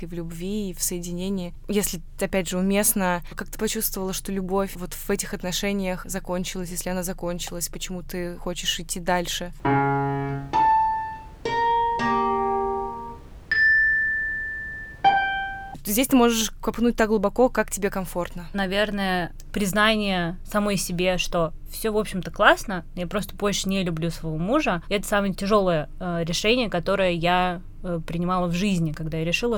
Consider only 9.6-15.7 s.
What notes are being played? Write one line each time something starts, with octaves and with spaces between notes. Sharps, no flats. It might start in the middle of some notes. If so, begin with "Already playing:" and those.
C#3
A5
A#4
A#3 G4
A6
G5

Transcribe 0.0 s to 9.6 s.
в любви, и в соединении. Если, опять же, уместно, как ты почувствовала, что любовь вот в этих отношениях закончилась, если она закончилась, почему ты хочешь идти дальше?